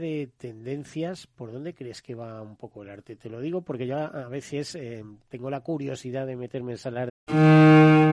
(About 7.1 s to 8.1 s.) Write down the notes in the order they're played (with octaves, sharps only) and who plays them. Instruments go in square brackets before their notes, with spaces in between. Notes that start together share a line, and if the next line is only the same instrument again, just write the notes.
[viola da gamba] D#3